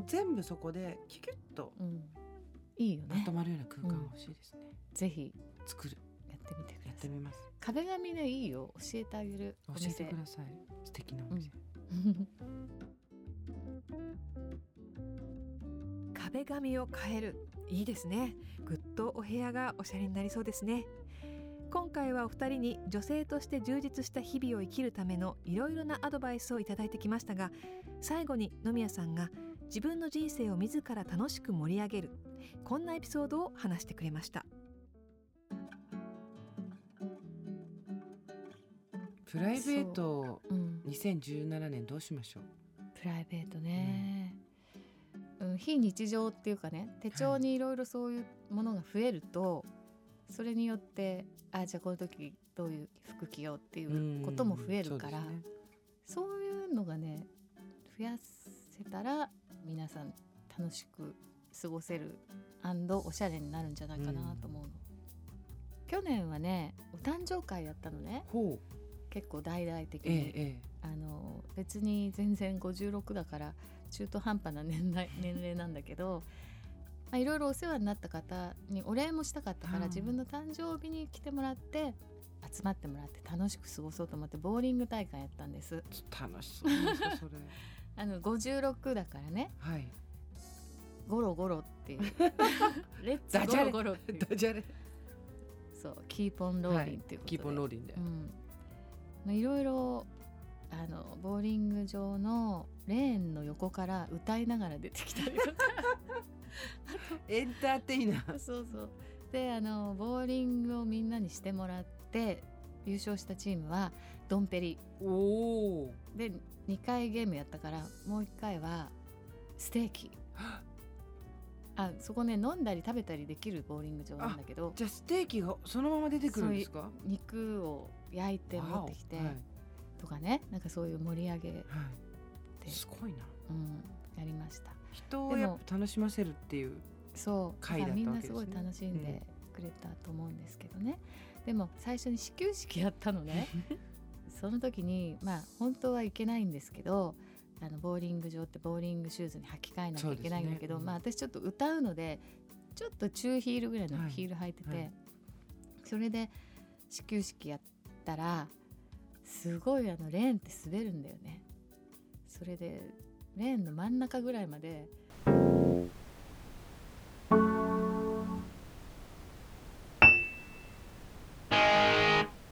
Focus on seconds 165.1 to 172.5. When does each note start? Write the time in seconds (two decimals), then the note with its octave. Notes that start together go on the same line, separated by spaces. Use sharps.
165.27 F2 C#3 G3 A#3
167.31 F#2 A3 C#6 F#6
170.02 E7
171.52 D#3 G#3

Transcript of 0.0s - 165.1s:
もう全部そこでキュキュッとうん。いいよね。まと。まるような空間が欲しいですね、ぜひ。作る。やってみてくやっださい。てみます。壁紙ねいいよ。教えてあげる。お教え店。てください。素敵なお店、壁紙を変える。いいですね。ぐっとお部屋がおしゃれになりそうですね。今回はお二人に女性として充実した日々を生きるためのいろいろなアドバイスをいただいてきましたが最後に野宮さんが自分の人生を自ら楽しく盛り上げるこんなエピソードを話してくれました。プライベートう。ん、2017年どうしましょう？プライベートね、うん、非日常っていうかね手帳にいろいろそういうものが増えると、それによってあじゃあこの時どういう服着ようっていうことも増えるから、うんそうねいうのがね増やせたら皆さん楽しく過ごせるおしゃれになるんじゃないかなと思うの。去年はねお誕生会やったのね。結構大々的ええに、ええあの別に全然56だから 中途半端な年代 年齢なんだけどまあいろいろお世話になった方にお礼もしたかったかうん。ら自分の誕生日に来てもらって集まってもらって楽しく過ごそうと思ってボーリング大会やったんです。楽しそうですよそれ。あの56だからね。はい。ゴロゴロっていう。Let's ゴロゴロっていう。ダジャレ。そう keep on rollin' っていうことで、 keep on rollin' で。うん。まあ、いろいろあのボーリング場のレーンの横から歌いながら出てきたりとか。エンターテイナー。そうそう。であのボーリングをみんなにしてもらって優勝したチームはドンペリ。おおで 2回ゲームやったからもう1回は ステーキ。あそこね飲んだり食べたりできるボーリング場なんだけど。じゃあステーキがそのまま出てくるんですか？肉を焼いて持ってきて、はいとかねなんかそういう盛り上げはでい、すごいな。うん、やりました。人をやっぱ楽しませるっていうそう会だったみんなすごい楽しんでくれたと思うんですけどね、でも最初に始球式やったのね。その時にまあ本当はいけないんですけどあのボーリング場ってボーリングシューズに履き替えなきゃいけないんだけど、ね。うん。まあ私ちょっと歌うのでちょっと中ヒールぐらいのはいヒール履いてて、はい。それで始球式やったらすごいあのレーンって滑るんだよね。それでレーンの真ん中ぐらいまで